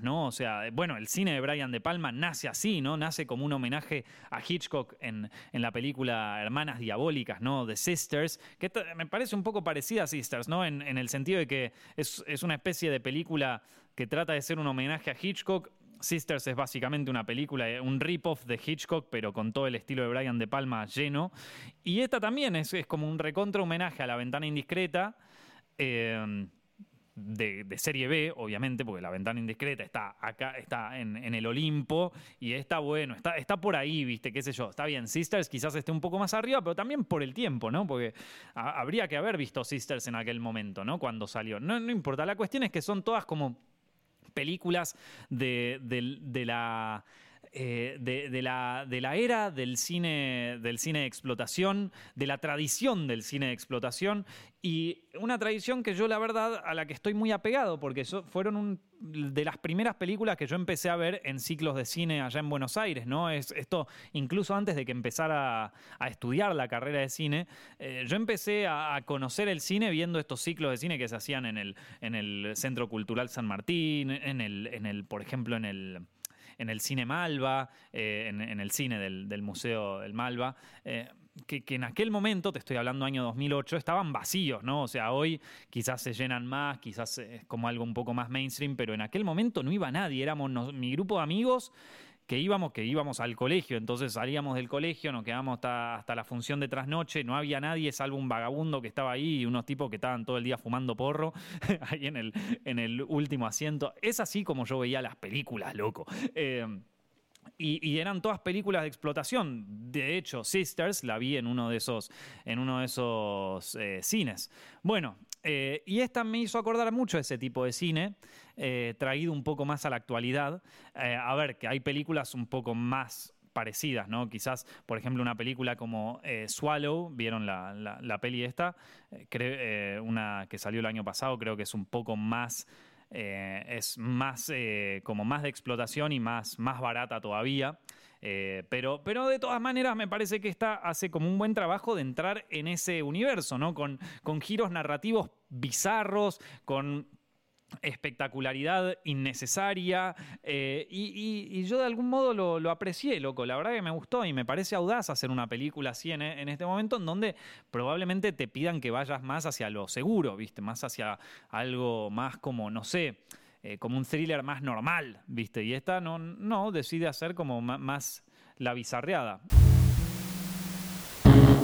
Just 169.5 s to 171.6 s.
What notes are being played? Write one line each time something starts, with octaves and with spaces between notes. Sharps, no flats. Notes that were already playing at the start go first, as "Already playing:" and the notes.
B1 F2
E3 F#3
C2 A#2 C#3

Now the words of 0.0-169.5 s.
¿no? O sea, bueno, el cine de Brian De Palma nace así, ¿no? Nace como un homenaje a Hitchcock en, la película Hermanas Diabólicas, ¿no? The Sisters, que me parece un poco parecida a Sisters, ¿no? En, el sentido de que es, es una especie de película que trata de ser un homenaje a Hitchcock. Sisters es básicamente una película, eh, un rip-off de Hitchcock, pero con todo el estilo de Brian De Palma lleno. Y esta también es, como un recontra homenaje a La Ventana Indiscreta. Eh, de, serie B, obviamente, porque la ventana indiscreta está acá, está en, el Olimpo y está bueno, está, por ahí, viste, qué sé yo. Está bien, Sisters quizás esté un poco más arriba, pero también por el tiempo, ¿no? Porque habría que haber visto Sisters en aquel momento, ¿no? Cuando salió. No importa, la cuestión es que son todas como películas de, la... Eh, de, la, de, la, era del cine, del cine de explotación, de la tradición del cine de explotación, y una tradición que yo la verdad a la que estoy muy apegado, porque fueron un, de las primeras películas que yo empecé a ver en ciclos de cine allá en Buenos Aires, ¿no? Es, esto, incluso antes de que empezara a, estudiar la carrera de cine, eh, yo empecé a, conocer el cine viendo estos ciclos de cine que se hacían en el, en el Centro Cultural San Martín, en el, en el por ejemplo, en el en el cine Malva, eh, en, el cine del, Museo del Malva. Eh, que, en aquel momento, te estoy hablando año 2008, estaban vacíos, ¿no? O sea, hoy quizás se llenan más, quizás es como algo un poco más mainstream, pero en aquel momento no iba nadie, éramos mi grupo de amigos que íbamos, que íbamos al colegio, entonces salíamos del colegio, nos quedamos hasta, hasta, la función de trasnoche, no había nadie salvo un vagabundo que estaba ahí y unos tipos que estaban todo el día fumando porro ahí en el, en el último asiento. Es así como yo veía las películas, loco. Eh, y, eran todas películas de explotación. De hecho, Sisters la vi en uno de esos, en uno de esos eh, cines. Bueno, eh, y esta me hizo acordar mucho ese tipo de cine, eh, traído un poco más a la actualidad. a ver, que hay películas un poco más parecidas, ¿no? Quizás, por ejemplo, una película como Swallow, ¿vieron la, la peli esta? una que salió el año pasado, creo que es un poco más eh, es más eh, como más de explotación y más, más barata todavía. Eh, pero, pero de todas maneras me parece que esta hace como un buen trabajo de entrar en ese universo, ¿no? Con, con giros narrativos bizarros, con espectacularidad innecesaria eh, y, yo de algún modo lo, aprecié, loco. La verdad que me gustó y me parece audaz hacer una película así en, este momento en donde probablemente te pidan que vayas más hacia lo seguro, ¿viste? Más hacia algo más como, no sé, eh, como un thriller más normal, ¿viste? Y esta no, decide hacer como más, la bizarreada.